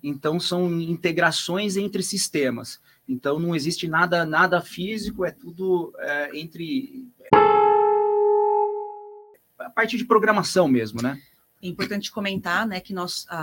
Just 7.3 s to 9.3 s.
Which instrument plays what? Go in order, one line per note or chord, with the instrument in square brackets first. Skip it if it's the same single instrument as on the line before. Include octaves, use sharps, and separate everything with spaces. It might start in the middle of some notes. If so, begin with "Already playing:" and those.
[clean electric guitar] G#4 A4